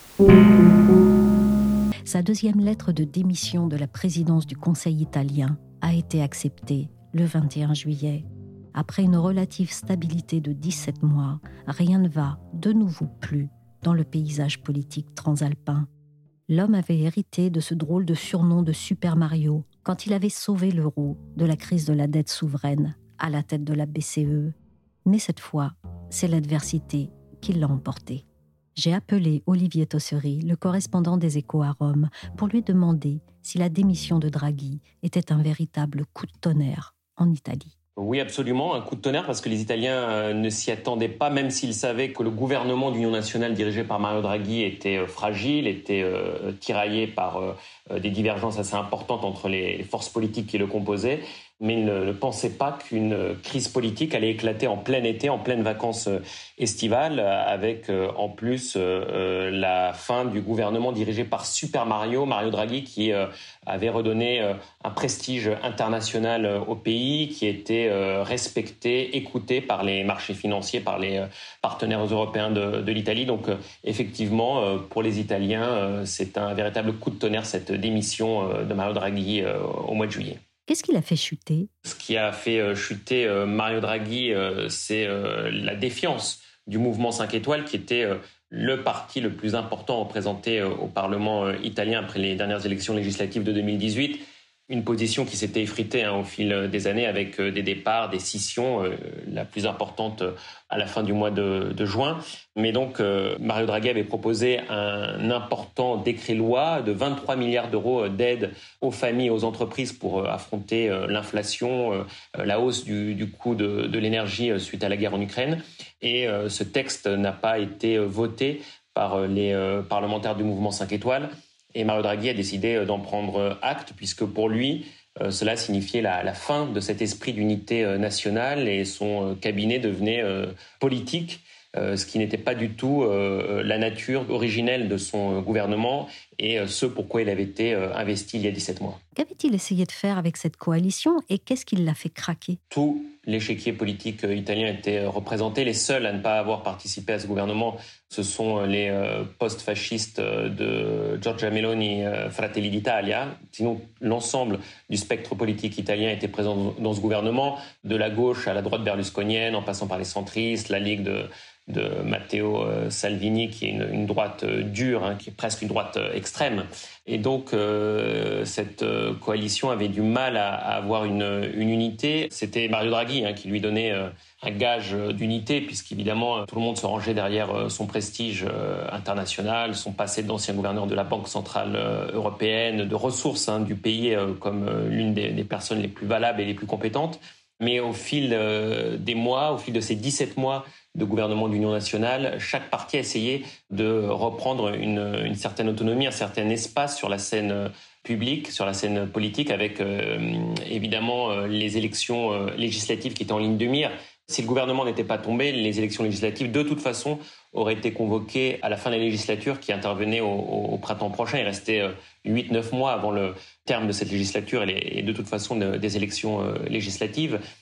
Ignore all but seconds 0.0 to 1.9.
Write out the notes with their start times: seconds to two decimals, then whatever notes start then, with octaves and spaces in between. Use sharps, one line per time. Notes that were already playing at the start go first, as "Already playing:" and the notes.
0.19 G3
0.27 C#2 B2 F#3 G#3
0.58 F3
0.88 F#3